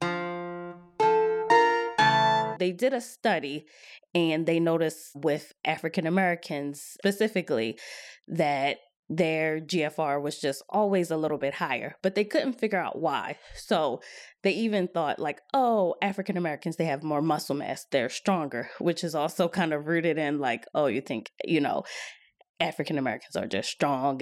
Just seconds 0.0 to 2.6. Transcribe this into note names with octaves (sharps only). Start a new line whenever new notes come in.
F3
F3 A4
F4 A#4 A#5
C#3 E3 A3 A5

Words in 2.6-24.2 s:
they did a study, and they noticed with African Americans specifically that their GFR was just always a little bit higher, but they couldn't figure out why. So they even thought, like, oh, African Americans, they have more muscle mass, they're stronger, which is also kind of rooted in, like, oh, you think, you know, African Americans are just strong